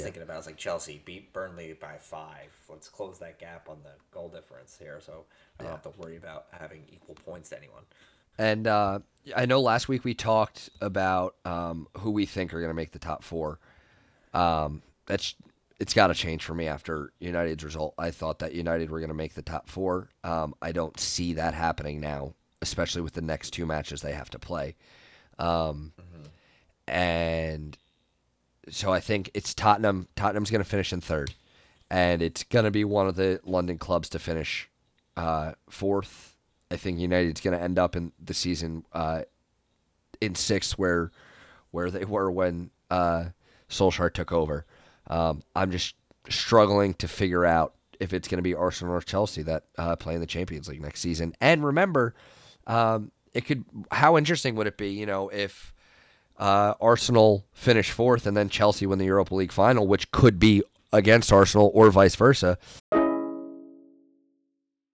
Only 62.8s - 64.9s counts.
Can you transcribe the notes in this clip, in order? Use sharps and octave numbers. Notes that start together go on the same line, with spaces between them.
C#4 E4 G#4 D#5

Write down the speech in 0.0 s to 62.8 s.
thinking about. it. I was like, Chelsea beat Burnley by five. Let's close that gap on the goal difference here, so I don't Yeah. have to worry about having equal points to anyone. And uh, I know last week we talked about um, who we think are going to make the top four. Um, that's it's got to change for me after United's result. I thought that United were going to make the top four. Um, I don't see that happening now, especially with the next two matches they have to play. Um, And so I think it's Tottenham. Tottenham's going to finish in third, and it's going to be one of the London clubs to finish uh, fourth. I think United's going to end up in the season uh, in sixth, where where they were when uh, Solskjaer took over. Um, I'm just struggling to figure out if it's going to be Arsenal or Chelsea that uh, play in the Champions League next season. And remember, um, it could. How interesting would it be, you know, if uh, Arsenal finish fourth and then Chelsea win the Europa League final, which could be against Arsenal or vice versa,